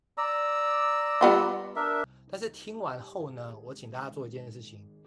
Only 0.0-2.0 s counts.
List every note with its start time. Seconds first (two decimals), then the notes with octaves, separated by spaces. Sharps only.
0.18 D5 A#5 E6
1.21 G3 B3 F4
1.76 D4 A#4 E5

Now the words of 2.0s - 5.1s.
但是听完后呢，我请大家做一件事情，